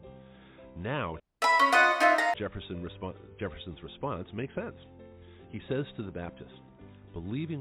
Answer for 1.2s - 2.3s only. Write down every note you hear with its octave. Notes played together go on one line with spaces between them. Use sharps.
E5 B5
C#4
F4 D#5 F#5
D#4 F4 E5
F5 A#5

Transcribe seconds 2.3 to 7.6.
Jefferson Jefferson's response makes sense. He says to the Baptists, believing